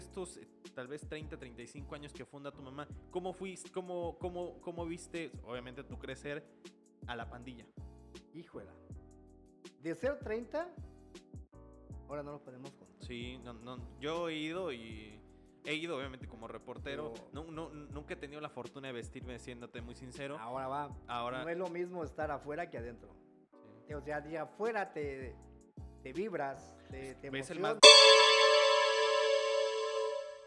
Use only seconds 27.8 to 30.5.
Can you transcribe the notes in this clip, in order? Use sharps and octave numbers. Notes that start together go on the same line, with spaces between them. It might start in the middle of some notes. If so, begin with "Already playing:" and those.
A4 C#5 D5 B5 C6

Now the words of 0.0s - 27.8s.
estos eh, tal vez 30, 35 años que funda tu mamá? ¿Cómo fuiste, cómo, cómo, cómo viste, obviamente, tu crecer a la pandilla? Híjola. De ser 30, ahora no lo podemos contar. Sí, no, no, yo he ido y he ido, obviamente, como reportero. No, no, nunca he tenido la fortuna de vestirme, siéndote muy sincero. Ahora va. Ahora- No es lo mismo estar afuera que adentro. Sí. O sea, de afuera te, te vibras, te, te Ves el más